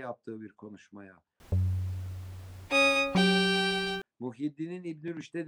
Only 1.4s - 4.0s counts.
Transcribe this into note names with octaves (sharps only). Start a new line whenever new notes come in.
F#2
C#4 D#6
F#3 G4 G5